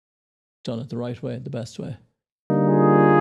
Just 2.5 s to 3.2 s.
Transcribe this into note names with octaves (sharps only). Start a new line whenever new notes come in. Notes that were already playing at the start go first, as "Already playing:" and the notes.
Already playing: D3 G3 A#3 D#4
F4 G#4